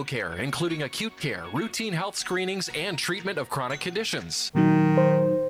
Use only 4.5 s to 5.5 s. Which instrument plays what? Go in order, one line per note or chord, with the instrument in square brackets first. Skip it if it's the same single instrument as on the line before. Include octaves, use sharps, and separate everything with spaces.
[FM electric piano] A#2 F#3 D#4 [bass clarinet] D#3
[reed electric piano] C5